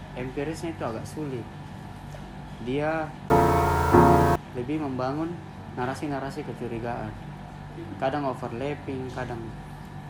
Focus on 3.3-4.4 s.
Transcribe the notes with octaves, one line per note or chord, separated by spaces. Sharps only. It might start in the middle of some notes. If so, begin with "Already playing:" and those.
Already playing: E1 E2 C#3 F3 A4
E1 E2 C#3 F3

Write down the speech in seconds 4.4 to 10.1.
lebih membangun narasi-narasi kecurigaan. Kadang overlapping, kadang